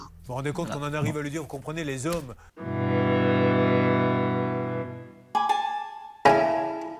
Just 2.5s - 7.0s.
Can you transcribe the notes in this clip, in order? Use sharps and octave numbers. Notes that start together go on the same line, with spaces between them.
G2 B2 E3
G#5 B5 D6
G#5 A5
C#3 E4 G4 A4 G#5 A#5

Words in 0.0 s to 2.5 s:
Vous vous rendez compte qu'on en arrive à lui dire, vous comprenez, les hommes